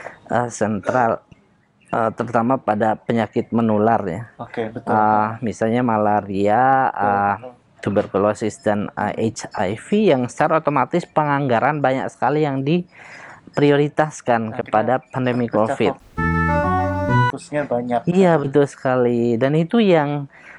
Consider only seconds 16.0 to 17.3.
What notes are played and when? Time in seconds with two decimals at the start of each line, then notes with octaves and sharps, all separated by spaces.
16.18 E2 A4
16.33 A4
16.48 D4
16.63 F#2 F#4
16.78 D4
16.94 D4
17.09 B2 B4